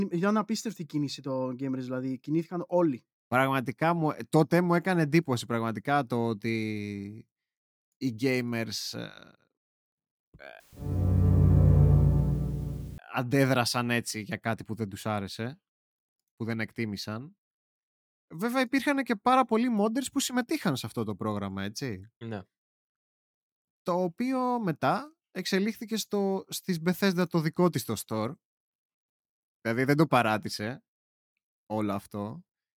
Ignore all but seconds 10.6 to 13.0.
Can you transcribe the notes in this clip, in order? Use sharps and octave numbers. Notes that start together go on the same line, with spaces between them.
F#1 B1 D3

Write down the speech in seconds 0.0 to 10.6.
Ήταν απίστευτη κίνηση το Gamers, δηλαδή κινήθηκαν όλοι. Πραγματικά μου, τότε μου έκανε εντύπωση πραγματικά το ότι οι gamers ε, ε,